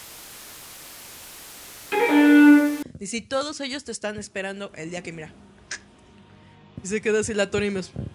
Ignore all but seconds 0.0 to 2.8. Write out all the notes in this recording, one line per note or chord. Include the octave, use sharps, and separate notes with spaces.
G#4
A#4
D4